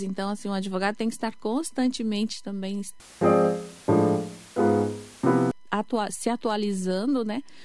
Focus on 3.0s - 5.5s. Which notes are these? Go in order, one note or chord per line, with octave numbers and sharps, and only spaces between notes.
F3 G#3 C4 G#4 D5
A2 F3 G#3 D4
G#2 G#3 B3 F4 B4
C3 F3 B3 E4 B4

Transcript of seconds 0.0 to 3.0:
Então, assim, o advogado tem que estar constantemente também